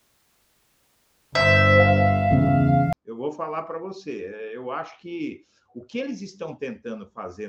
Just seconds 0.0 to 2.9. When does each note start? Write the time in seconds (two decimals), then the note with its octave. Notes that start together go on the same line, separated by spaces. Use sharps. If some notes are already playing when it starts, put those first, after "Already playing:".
1.35 G1 C5 E5
1.79 F5
2.31 E2 C#3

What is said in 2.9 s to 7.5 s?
eu vou falar para você. É, eu acho que o que eles estão tentando fazer